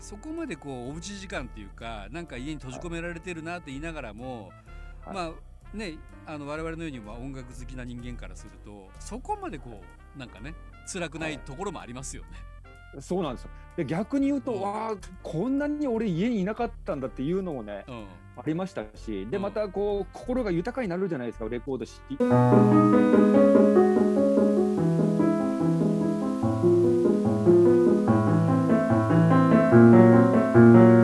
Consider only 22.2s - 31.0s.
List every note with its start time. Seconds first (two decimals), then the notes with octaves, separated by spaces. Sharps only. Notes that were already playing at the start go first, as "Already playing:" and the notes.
Already playing: B3
22.30 B2
22.52 G#3
22.71 D#4
22.93 B3
23.13 G#3
23.34 C#4
23.55 G#3
23.76 F#4
23.96 G#3
24.16 C#4
24.37 G#3
24.57 F#4
24.77 E3
24.99 G#3
25.19 E4
25.40 C4
25.60 E3
25.81 G#3
26.01 E4
26.21 C4
26.42 A2
26.63 F3
26.84 B3
27.05 G#3
27.25 A2
27.46 F3
27.65 B3
27.86 G#3
28.07 A2
28.27 E3
28.48 C4
28.69 A3
28.90 A2
29.10 E3
29.30 C4
29.51 A3
29.72 A#2
29.93 F#3
30.13 C4
30.33 A3
30.54 A#2
30.74 F#3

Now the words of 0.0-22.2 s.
そこまでこうおうち時間っていうかなんか家に閉じ込められてるなって言いながらも、はい。まあねあの我々のようにまあ音楽好きな人間からするとそこまでこうなんかね辛くない。ところもありますよね。そうなんですよ。で逆に言うと、うん。わあこんなに俺家にいなかったんだっていうのもねうん。ありましたしでうん。またこう心が豊かになるじゃないですかレコードし